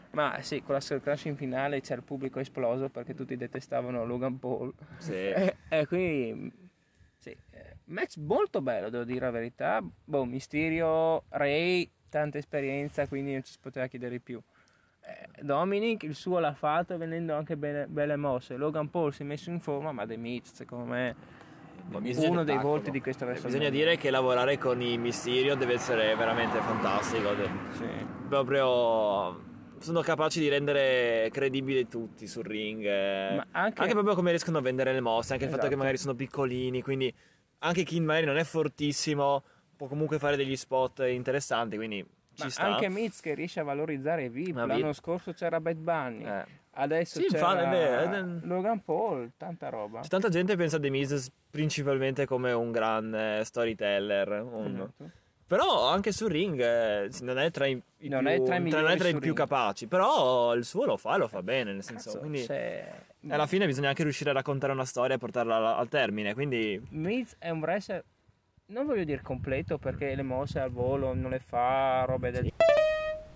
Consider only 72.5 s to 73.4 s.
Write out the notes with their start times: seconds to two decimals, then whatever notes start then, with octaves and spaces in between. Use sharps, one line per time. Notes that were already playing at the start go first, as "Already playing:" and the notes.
72.60 E5
72.69 D5
72.77 D#5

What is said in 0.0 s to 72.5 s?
Ma sì, con la skull crash in finale c'è il pubblico esploso perché tutti detestavano Logan Paul. Sì. E, e quindi sì, eh, match molto bello, devo dire la verità. Boh, Mysterio, Ray, tanta esperienza, quindi non ci si poteva chiedere di più. Eh, Dominic il suo l'ha fatto venendo anche belle, belle mosse. Logan Paul si è messo in forma, ma The Miz, secondo me, bisogna uno dei volti di questo WrestleMania. Bisogna dire che lavorare con i Mysterio deve essere veramente fantastico. Sì. Proprio sono capaci di rendere credibili tutti sul ring. eh. Ma anche- proprio come riescono a vendere le mosse, anche il fatto Esatto. che magari sono piccolini, quindi anche chi magari non è fortissimo può comunque fare degli spot interessanti, quindi ci Ma sta. anche Miz che riesce a valorizzare VIP. Ma L'anno VIP. scorso c'era Bad Bunny, Eh. adesso Sì, c'era infatti, Logan Paul, tanta roba. C'è tanta gente che pensa a The Miz principalmente come un gran eh, storyteller. un- Esatto. Però anche sul ring eh, non è tra i, i Non più, è tra i è tra i più capaci. Però il suo lo fa, lo fa bene. Nel senso, Cazzo, quindi alla fine bisogna anche riuscire a raccontare una storia e portarla al, al termine. Quindi Miz è un wrestler, non voglio dire completo perché le mosse al volo non le fa, robe del Sì,